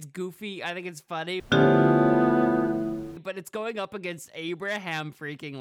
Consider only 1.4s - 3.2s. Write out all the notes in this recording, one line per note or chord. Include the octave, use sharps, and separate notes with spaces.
A2 D3 F3 B3 C#4 F4 G4